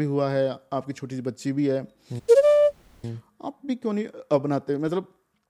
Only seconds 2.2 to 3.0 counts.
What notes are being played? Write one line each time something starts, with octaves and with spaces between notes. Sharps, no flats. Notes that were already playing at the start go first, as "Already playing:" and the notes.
A#4
C#5
D5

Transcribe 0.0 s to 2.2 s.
भी हुआ है आपकी छोटी सी बच्ची भी है।